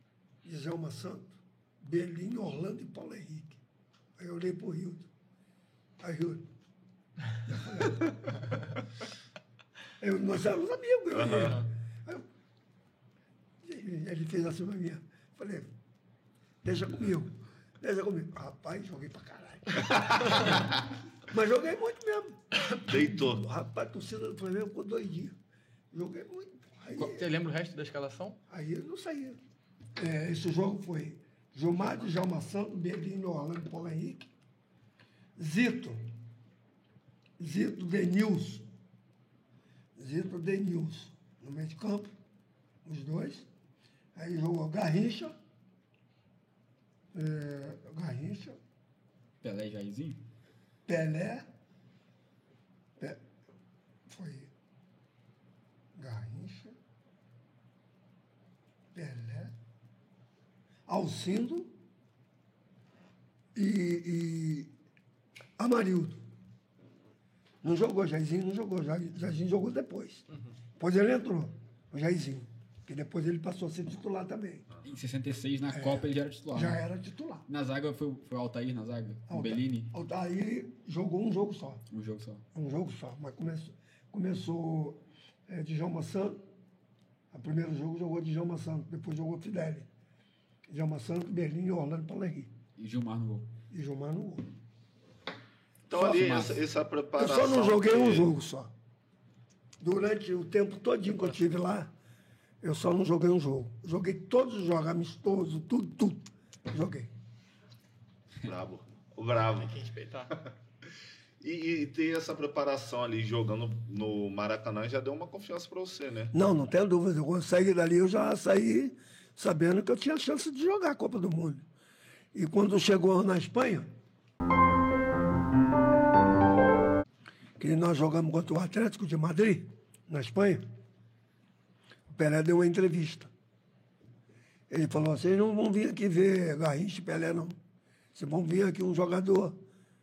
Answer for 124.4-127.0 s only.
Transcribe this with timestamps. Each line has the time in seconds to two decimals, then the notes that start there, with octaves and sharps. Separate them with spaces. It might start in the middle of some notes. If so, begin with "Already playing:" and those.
Already playing: F2
124.50 C4 C6
124.70 C4
124.91 C4
125.12 F2
125.32 C3
125.52 C3
125.72 D4
125.93 D4
126.14 G2 A5
126.34 G2
126.41 G5
126.54 G2 C5
126.68 A4
126.75 D4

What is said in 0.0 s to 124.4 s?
Djalma Santos, Belim, Orlando e Paulo Henrique. Aí eu olhei para o Rildo. Aí Rildo. Eu, nós éramos amigos. Eu. Aí eu- ele fez assim pra mim. Falei, deixa comigo, deixa comigo. Rapaz, joguei pra caralho. Mas joguei muito mesmo. Deitou. Rapaz, a torcida do Flamengo ficou doidinha. Joguei muito. Aí, Você lembra o resto da escalação? aí eu não saía. É, esse jogo foi Gilmar de Jalma Santos, Belinho, Orlando, Paulo Henrique, Zito, Zito Denilson, Zito Denilson, no meio de campo, os dois. Aí jogou Garrincha, é, Garrincha, Pelé e Jairzinho? Pelé, Pe- foi Garrincha, Pelé, Alcindo. E, e Amarildo. Não jogou, Jairzinho não jogou, Jair- Jairzinho jogou depois. Depois ele entrou, o Jairzinho, que depois ele passou a ser titular também. Em 66, na Copa, ele já era titular. Já né? era titular. Na zaga foi, foi o Altair na zaga? O Alta- Bellini? Altair jogou um jogo só. Um jogo só. um jogo só, mas começou, começou é, Djalma Santos, o primeiro jogo jogou Djalma Santos, depois jogou Fideli. Djalma Santos, Berlim e Orlando Henrique. E Gilmar no gol. E Gilmar no gol. Então Só ali, essa, essa Eu preparação... só não joguei um que- jogo só. Durante o tempo todinho que eu tive lá, eu só não joguei um jogo. Joguei todos os jogos, amistoso, tudo, tudo. Joguei. Bravo. O bravo. Tem que respeitar. E, e ter essa preparação ali, jogando no Maracanã, já deu uma confiança pra você, né? Não, não tenho dúvida. Quando eu saí dali, eu já saí sabendo que eu tinha chance de jogar a Copa do Mundo. E quando chegou na Espanha,